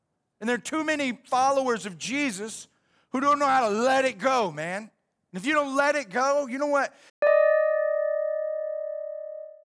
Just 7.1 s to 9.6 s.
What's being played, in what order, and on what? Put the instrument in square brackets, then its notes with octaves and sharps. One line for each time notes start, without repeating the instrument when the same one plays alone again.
[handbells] D5 D#5